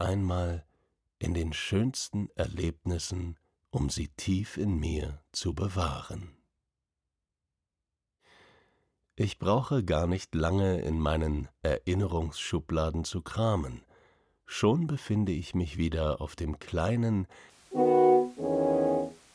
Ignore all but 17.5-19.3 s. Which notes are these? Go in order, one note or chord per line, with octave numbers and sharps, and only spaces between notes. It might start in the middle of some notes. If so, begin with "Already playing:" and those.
D#3 B3 F#4
E2 D#3 B3 C#4 G#4